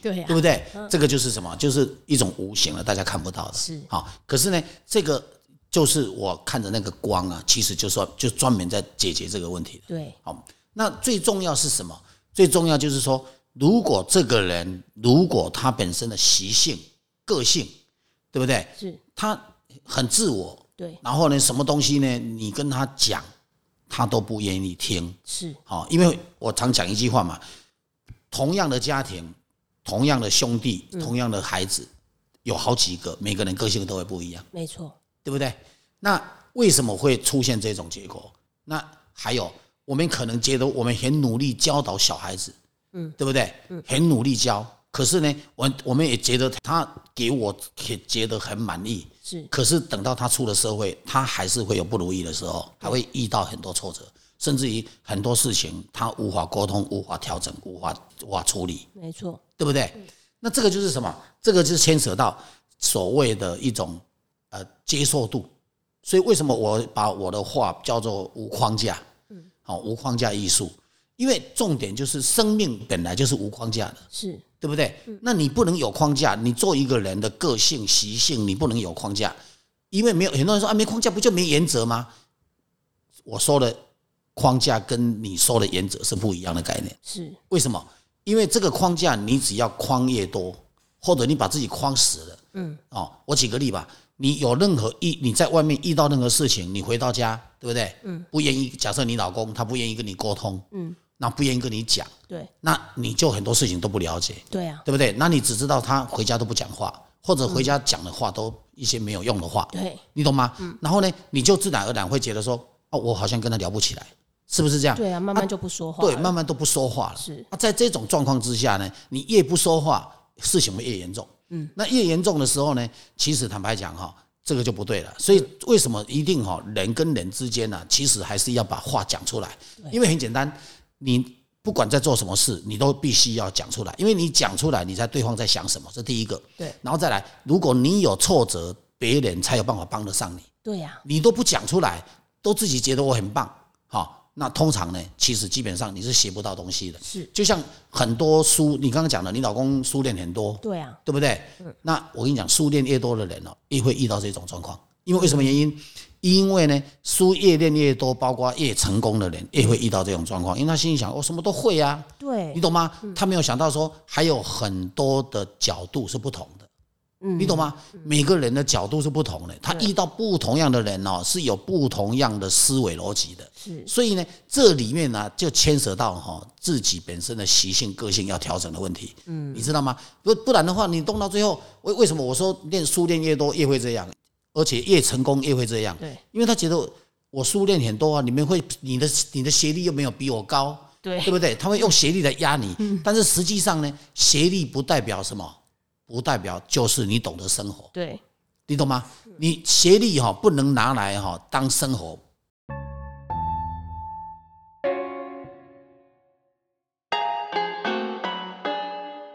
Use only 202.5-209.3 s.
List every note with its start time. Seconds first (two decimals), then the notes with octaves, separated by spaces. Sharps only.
202.69 C#2 C#5 A5
203.30 G1 E2 A5
204.84 C#4 F4 F#4 C#5
207.12 G#4 F5 A#5
207.52 F3 G#4
207.85 A3 A#3 C4 F#4
208.24 F#3 B5
208.65 D4 G#4